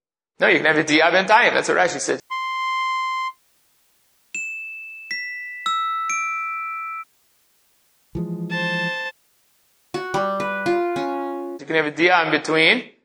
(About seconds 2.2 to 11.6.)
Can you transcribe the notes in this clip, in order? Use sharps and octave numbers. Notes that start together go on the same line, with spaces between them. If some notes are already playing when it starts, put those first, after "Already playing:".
C6
E7
B6
E6
D7
E3 F3 G#3
C5 A5
F#4
G3
B4
F4
C#4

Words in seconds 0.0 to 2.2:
No, you can have a Diyah and That's what Rashi says.